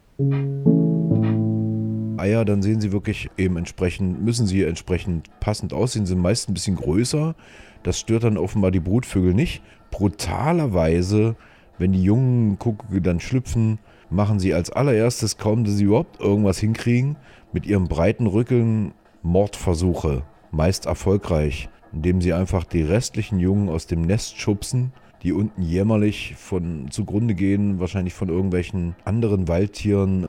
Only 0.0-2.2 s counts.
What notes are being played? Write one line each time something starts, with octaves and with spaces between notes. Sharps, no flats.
C#3
E3 A3 C#4
A2